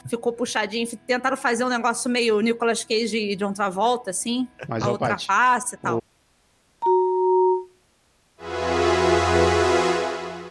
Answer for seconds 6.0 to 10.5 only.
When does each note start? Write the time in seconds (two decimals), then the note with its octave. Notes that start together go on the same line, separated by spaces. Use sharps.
6.82 F#4 A#5
8.37 F2 F4 F#4 G#4 B4 E5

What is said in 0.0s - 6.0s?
Ficou puxadinho. Tentaram fazer um negócio meio Nicolas Cage e John Travolta, assim. Mas, a face e tal.